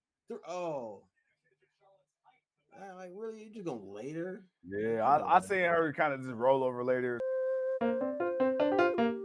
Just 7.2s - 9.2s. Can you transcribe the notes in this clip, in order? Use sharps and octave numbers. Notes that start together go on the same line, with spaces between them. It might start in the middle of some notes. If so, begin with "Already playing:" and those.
Already playing: C5
A#3 C5
C4 D5
F4 C5
C4
D4
G4
F4
F4
A#3 G4